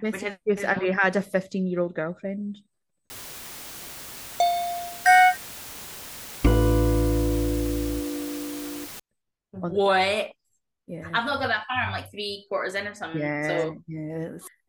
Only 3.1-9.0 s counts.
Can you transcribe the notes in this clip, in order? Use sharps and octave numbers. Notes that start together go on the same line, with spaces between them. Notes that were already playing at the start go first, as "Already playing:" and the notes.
F5
F#5 G6 A#6
A1 D4 F4 B4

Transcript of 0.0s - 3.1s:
Domestic abuse, and he had a fifteen-year-old girlfriend.